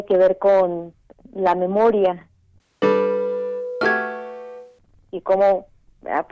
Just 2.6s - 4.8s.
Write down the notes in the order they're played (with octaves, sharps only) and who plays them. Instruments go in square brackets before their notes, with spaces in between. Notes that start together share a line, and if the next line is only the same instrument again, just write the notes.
[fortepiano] G3 D4 [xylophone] A4 [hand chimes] B4
[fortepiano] A3 F#4 G4 [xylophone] F6 G#6